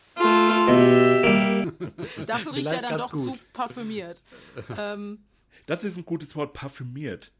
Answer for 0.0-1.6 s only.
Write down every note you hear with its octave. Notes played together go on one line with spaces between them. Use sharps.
A3 F4
B2 G4 E5
G3 A#3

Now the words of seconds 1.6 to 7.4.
Dafür riecht er dann doch gut. zu parfümiert. ähm, Das ist ein gutes Wort, parfümiert.